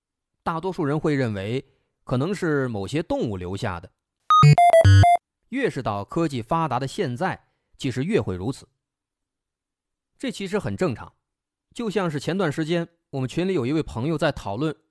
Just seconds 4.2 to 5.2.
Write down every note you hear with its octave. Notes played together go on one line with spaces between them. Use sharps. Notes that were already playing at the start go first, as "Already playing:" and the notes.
D#6
D3
F5
E5
G2
F5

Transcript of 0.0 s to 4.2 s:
大多数人会认为可能是某些动物留下的。